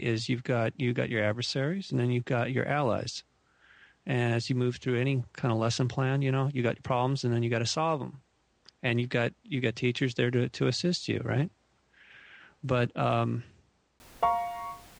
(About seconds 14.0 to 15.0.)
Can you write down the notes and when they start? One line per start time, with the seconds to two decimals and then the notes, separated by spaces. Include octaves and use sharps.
14.23 F5 A#5 C#6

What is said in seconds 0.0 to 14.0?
is you've got you've got your adversaries, and then you've got your allies. And as you move through any kind of lesson plan, you know, you got your problems, and then you got to solve them and you've got you got teachers there to to assist you, right? But um,